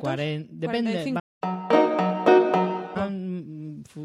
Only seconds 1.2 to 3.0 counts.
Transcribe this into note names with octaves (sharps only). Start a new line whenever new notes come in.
F#3
A#3 D#4 F#4
F#3
A#3 D#4 F#4
F#3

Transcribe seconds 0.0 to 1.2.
40 depende, 45.